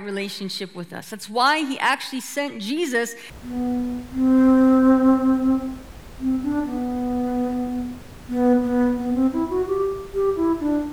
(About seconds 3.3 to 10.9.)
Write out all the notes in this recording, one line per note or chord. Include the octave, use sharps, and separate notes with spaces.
B3
C4
C4
D4
B3
B3
B3
B3
C4
E4
F#4
G4
G4
E4
D4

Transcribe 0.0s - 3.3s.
relationship with us. That's why he actually sent Jesus